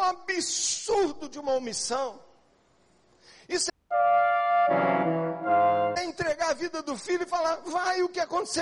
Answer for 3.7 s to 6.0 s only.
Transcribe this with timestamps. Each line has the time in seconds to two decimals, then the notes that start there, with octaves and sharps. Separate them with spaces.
3.92 D5 F5
4.68 C2 E3 F#3 C#4 F5
5.04 E3
5.45 G#2 C5 F5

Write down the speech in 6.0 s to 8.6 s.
é entregar a vida do filho e falar, vai, o que acontecer,